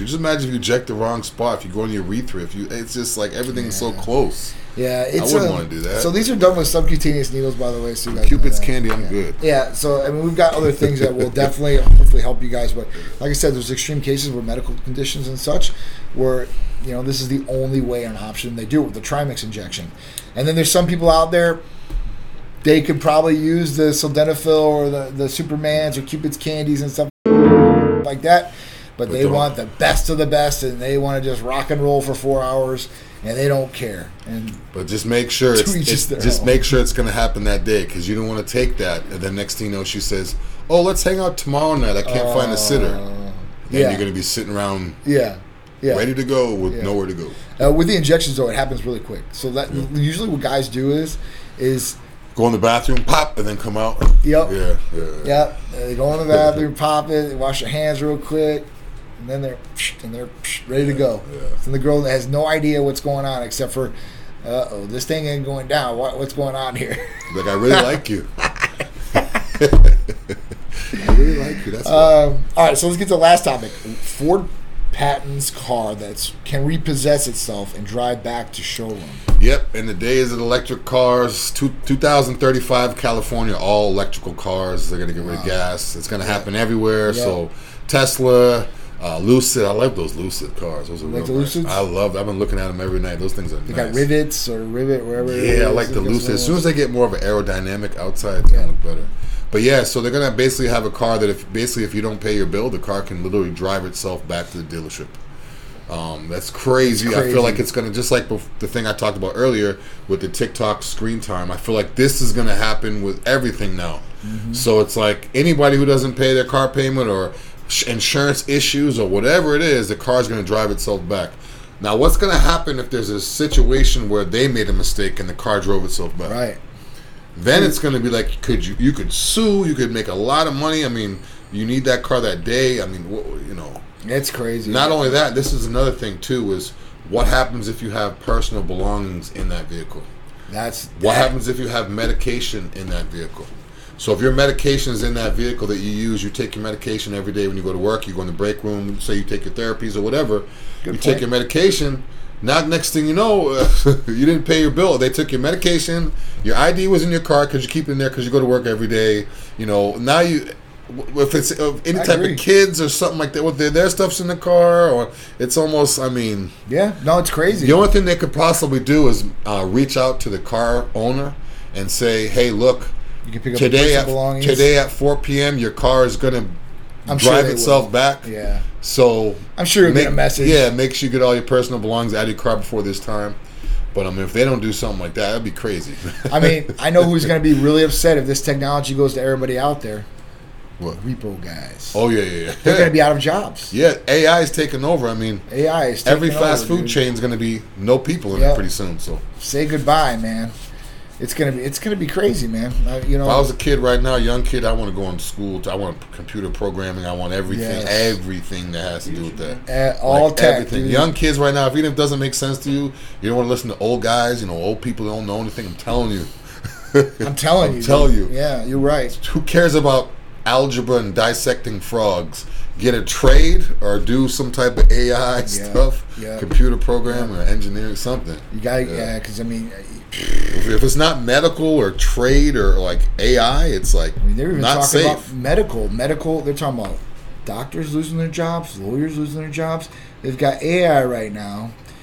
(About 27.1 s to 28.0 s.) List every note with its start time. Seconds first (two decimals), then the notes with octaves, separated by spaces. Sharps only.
27.26 A3
27.30 D#3
27.35 A#3
27.40 D3
27.44 F2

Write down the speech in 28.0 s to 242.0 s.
like that, but, But they want the best of the best and they want to just rock and roll for four hours and they don't care. And But just make sure it's, it's just own. make sure it's going to happen that day because you don't want to take that. And then next thing you know, she says, "Oh, let's hang out tomorrow night. I can't find a sitter." And yeah. you're going to be sitting around yeah, yeah. ready to go with Yeah. nowhere to go. Uh, with the injections though, it happens really quick. So that usually what guys do is is Go in the bathroom, pop, and then come out. Yep. Yeah, yeah. yeah, they go in the bathroom, pop it, wash your hands real quick, and then they're and they're ready to go. Yeah. And the girl has no idea what's going on except for, uh oh, this thing ain't going down. What, what's going on here? Like I really like you. I really like you. That's. Um, all right, so let's get to the last topic. Ford patents car that can repossess itself and drive back to showroom. Yep, in the days of electric cars, two, 2035 California, all electrical cars. They're gonna get rid of gas. It's gonna happen everywhere. Yeah. So Tesla, uh, Lucid. I love those Lucid cars. Those are like real the nice. Lucids? I love. I've been looking at them every night. Those things are They nice. got rivets or rivet wherever. Yeah, I like the Lucid. As soon as they get more of an aerodynamic outside, it's Yeah. gonna look better. But yeah, so they're gonna basically have a car that if basically if you don't pay your bill, the car can literally drive itself back to the dealership. Um, that's crazy. It's I feel like it's gonna just like bef- the thing I talked about earlier with the TikTok screen time. I feel like this is gonna happen with everything now. Mm-hmm. So it's like anybody who doesn't pay their car payment or insurance issues or whatever it is, the car's gonna drive itself back. Now, what's gonna happen if there's a situation where they made a mistake and the car drove itself back? right. Then it's going to be like, could you you could sue? You could make a lot of money. I mean, you need that car that day. I mean, you know. It's crazy. Not only that, this is another thing too. Is what happens if you have personal belongings in that vehicle? That's What that- happens if you have medication in that vehicle? So if your medication is in that vehicle that you use, you take your medication every day when you go to work. You go in the break room, say you take your therapies or whatever. Good you take your medication. Now, next thing you know, you didn't pay your bill. They took your medication. Your ID was in your car because you keep it in there because you go to work every day. You know, now you, if it's uh, any I type agree. of kids or something like that, well, their, their stuff's in the car, or it's almost. I mean, Yeah, no, it's crazy. the only thing they could possibly do is uh, reach out to the car owner and say, "Hey, look, you can pick up today at belongings. today at 4 p.m. your car is going to I'm drive they itself will. back. Yeah, So I'm sure you'll make, get a message. Yeah, make sure you get all your personal belongings out of your car before this time. But I mean, if they don't do something like that, that'd be crazy. I mean, I know who's going to be really upset if this technology goes to everybody out there. What? Repo guys. oh yeah, yeah, yeah. They're going to be out of jobs. yeah, AI is taking over. I mean, AI is every fast over, food dude. chain is going to be no people in Yeah. it pretty soon. So Say goodbye, man. It's gonna be it's gonna be crazy, man. I, you know, if I was a kid right now, young kid, I want to go into school. I want computer programming. I want everything, Yes. everything that has to do with that. uh, all Like, tech, everything. dude. Young kids right now, if even if it doesn't make sense to you, you don't want to listen to old guys. You know, old people don't know anything. I'm telling you. I'm telling I'm you. telling you. Yeah, you're right. who cares about algebra and dissecting frogs? Get a trade or do some type of AI stuff, yeah. computer program or engineering, something. You got Yeah. yeah, because I mean, If, if it's not medical or trade or like AI, it's like I mean, they're even not talking safe. about medical. Medical. They're talking about doctors losing their jobs, lawyers losing their jobs. They've got AI right now